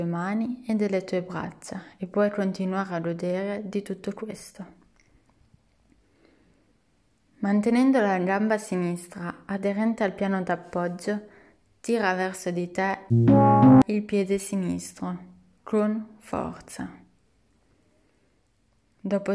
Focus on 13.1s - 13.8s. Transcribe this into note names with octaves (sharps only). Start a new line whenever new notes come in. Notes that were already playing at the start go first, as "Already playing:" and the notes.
Already playing: A#2
G#3 C#4
C3 C4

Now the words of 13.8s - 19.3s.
il piede sinistro con forza. Dopo